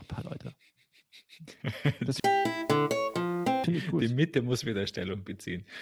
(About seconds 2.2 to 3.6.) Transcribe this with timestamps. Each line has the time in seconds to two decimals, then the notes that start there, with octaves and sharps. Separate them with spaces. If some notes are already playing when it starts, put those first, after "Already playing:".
2.24 G4
2.45 E4
2.70 D3
2.91 C#5
3.16 F3
3.46 C4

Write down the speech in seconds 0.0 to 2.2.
ein paar Leute. Das